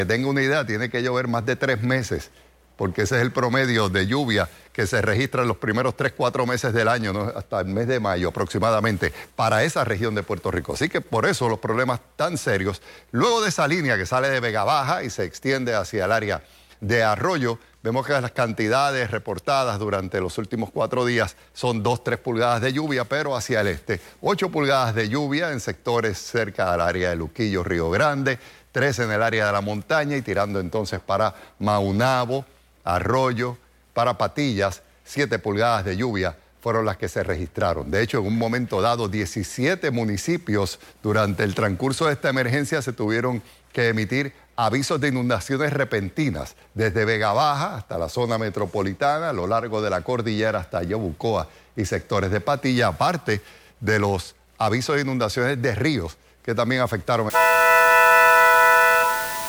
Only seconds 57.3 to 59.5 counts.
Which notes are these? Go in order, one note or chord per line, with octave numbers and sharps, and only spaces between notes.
B4 E5 A5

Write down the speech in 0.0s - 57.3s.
tenga una idea, tiene que llover más de tres meses porque ese es el promedio de lluvia que se registra en los primeros tres, cuatro meses del año, hasta el mes de mayo aproximadamente, para esa región de Puerto Rico. Así que por eso los problemas tan serios. Luego de esa línea que sale de Vega Baja y se extiende hacia el área de Arroyo, vemos que las cantidades reportadas durante los últimos cuatro días son dos, tres pulgadas de lluvia, pero hacia el este. Ocho pulgadas de lluvia en sectores cerca del área de Luquillo, Río Grande, tres en el área de la montaña y tirando entonces para Maunabo, Arroyo, para Patillas, 7 pulgadas de lluvia fueron las que se registraron. De hecho, en un momento dado, 17 municipios durante el transcurso de esta emergencia se tuvieron que emitir avisos de inundaciones repentinas, desde Vega Baja hasta la zona metropolitana, a lo largo de la cordillera hasta Yabucoa y sectores de Patilla, aparte de los avisos de inundaciones de ríos que también afectaron